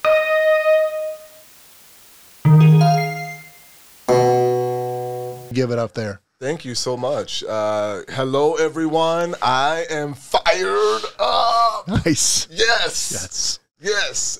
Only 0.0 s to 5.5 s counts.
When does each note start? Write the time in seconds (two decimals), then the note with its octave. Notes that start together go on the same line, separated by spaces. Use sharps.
0.05 D#5
2.45 D#3
2.60 G#4
2.81 F5
2.98 C7
4.09 B2